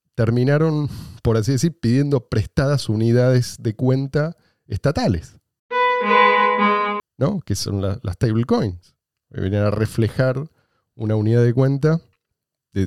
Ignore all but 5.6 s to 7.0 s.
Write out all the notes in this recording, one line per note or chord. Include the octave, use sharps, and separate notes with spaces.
B4
G#3 B4
G#3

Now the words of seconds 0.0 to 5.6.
terminaron, por así decir, pidiendo prestadas unidades de cuenta estatales,